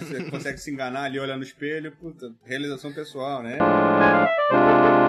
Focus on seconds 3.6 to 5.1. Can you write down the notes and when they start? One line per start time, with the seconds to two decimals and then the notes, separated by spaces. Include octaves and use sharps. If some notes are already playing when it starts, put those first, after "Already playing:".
Already playing: A2 F3 G#3 D4 F4
4.00 G#5
4.13 F5
4.25 E5
4.38 D5
4.50 C3 G#3 D4 F4 C5
4.67 A4
4.84 A4